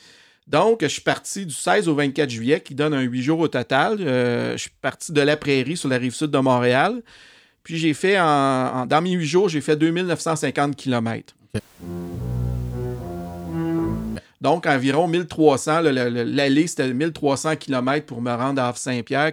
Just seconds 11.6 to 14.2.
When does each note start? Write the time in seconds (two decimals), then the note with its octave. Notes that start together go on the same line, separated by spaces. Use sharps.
11.79 F2
12.12 B1
12.72 B2
13.00 F2
13.48 E3
13.82 A1